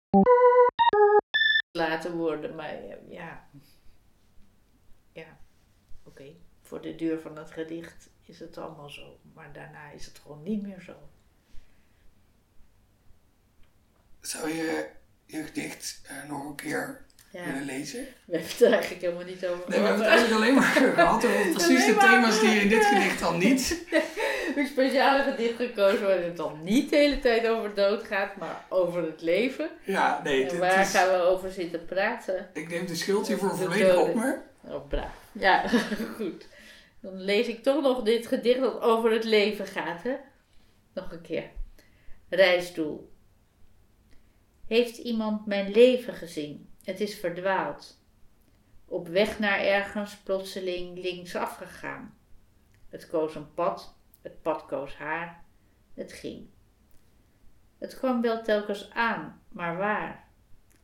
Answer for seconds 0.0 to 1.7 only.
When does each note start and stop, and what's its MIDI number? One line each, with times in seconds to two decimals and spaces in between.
0.14 0.23 55
0.26 0.69 71
0.79 0.89 82
0.93 1.19 68
1.34 1.60 93